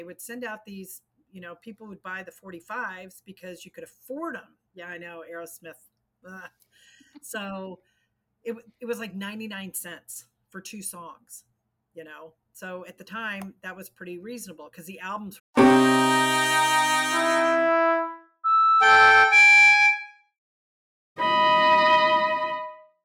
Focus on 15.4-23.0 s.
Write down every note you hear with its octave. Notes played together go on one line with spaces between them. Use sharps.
C3 C4 D#4 G4 C#5 G5 A#5
E4
E6
A4 G5
G#5 D7
D#5 B5